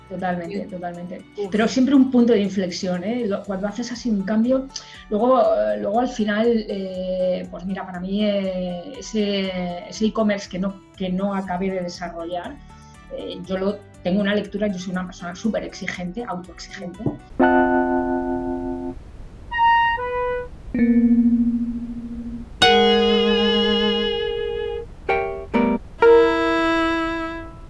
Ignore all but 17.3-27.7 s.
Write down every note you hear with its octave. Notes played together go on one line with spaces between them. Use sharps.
C4 F4 D#5 F#5 A5 F#6
A#5
B4
A#3 B3
G#3 G#4 A#4 F#5
G4 A#4 C#5 E5 G5
G3 A3 B3 A#4 C#5 D5
E4 A#4